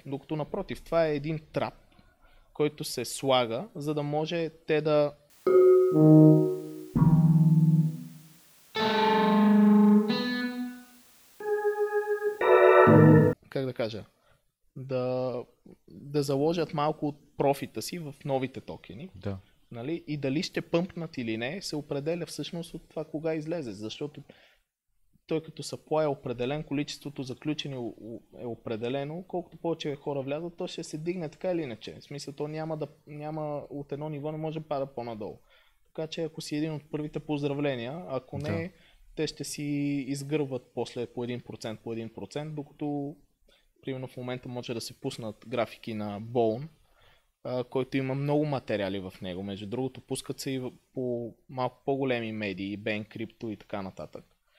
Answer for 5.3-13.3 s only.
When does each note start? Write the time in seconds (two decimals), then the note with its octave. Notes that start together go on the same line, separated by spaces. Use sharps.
5.47 F#4
5.93 D#3
6.96 D#3 F3 B3
8.76 G#3 A4
10.10 B3
11.40 G#4
12.41 F#4 A4 B4 D5 E5 A#5
12.87 A2 D#3 B3 A4 A#4